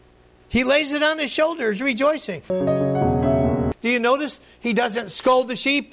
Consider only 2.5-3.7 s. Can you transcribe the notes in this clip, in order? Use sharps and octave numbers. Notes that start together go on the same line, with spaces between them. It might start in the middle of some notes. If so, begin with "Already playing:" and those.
Already playing: F#3 C#5
C#3
D#5
C#3
F#5
E1
C#3 E5
D#2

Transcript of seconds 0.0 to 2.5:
he lays it on his shoulders, rejoicing.